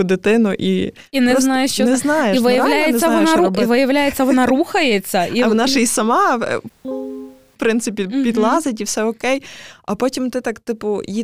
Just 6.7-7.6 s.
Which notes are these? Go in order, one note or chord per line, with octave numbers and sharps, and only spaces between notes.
C4 G#4 C5